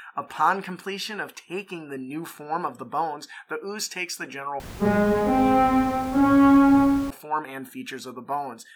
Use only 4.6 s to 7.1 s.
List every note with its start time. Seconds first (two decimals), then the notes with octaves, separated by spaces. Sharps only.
4.83 G#3
5.26 C4
6.13 C#4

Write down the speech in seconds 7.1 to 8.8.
form and features of the bones.